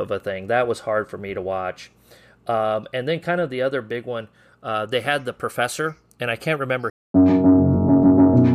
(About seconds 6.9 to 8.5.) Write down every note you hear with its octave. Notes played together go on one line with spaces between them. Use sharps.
F#2
F#2
F#2
F#1
F#1
F#2
F#2
F#2
B2